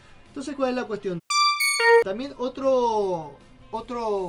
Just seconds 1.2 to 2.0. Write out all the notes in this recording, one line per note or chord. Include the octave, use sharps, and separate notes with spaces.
D6
C#7
A#4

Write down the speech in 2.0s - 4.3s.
También otro, otro,